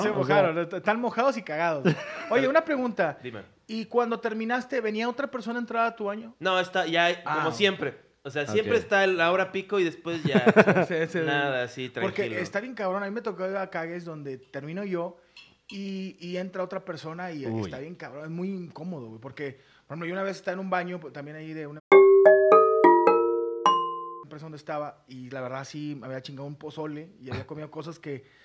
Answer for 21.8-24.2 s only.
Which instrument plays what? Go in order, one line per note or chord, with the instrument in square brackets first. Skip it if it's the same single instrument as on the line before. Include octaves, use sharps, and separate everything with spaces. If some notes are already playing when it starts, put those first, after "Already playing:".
[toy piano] G4
D#5
A4
F4
A#4
C6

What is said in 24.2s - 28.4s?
empresa donde estaba, y la verdad sí me había chingado un pozole y había comido cosas que,